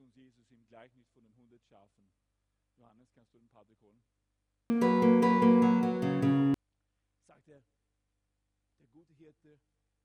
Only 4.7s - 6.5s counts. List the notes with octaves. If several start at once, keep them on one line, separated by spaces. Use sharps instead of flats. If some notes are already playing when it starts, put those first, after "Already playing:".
Already playing: A#3
F#3 B4
A#3
F#3 B4
A#3
F#3
F#3
C#3
C#3